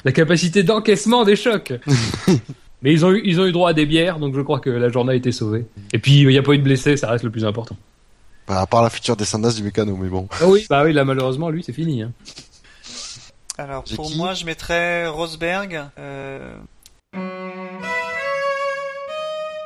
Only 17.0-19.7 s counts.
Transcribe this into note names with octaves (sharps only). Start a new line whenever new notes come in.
F#3
B4 E5
C#5
D#5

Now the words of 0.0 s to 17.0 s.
la capacité d'encaissement des chocs. mais ils ont eu, ils ont eu droit à des bières, donc je crois que la journée a été sauvée. Et puis il n'y a pas eu de blessés, ça reste le plus important. Bah, à part la future descendance du mécano, mais bon. Ah oui. Bah oui, là malheureusement, lui, c'est fini. Hein. Alors pour qui moi, je mettrais Rosberg. Euh,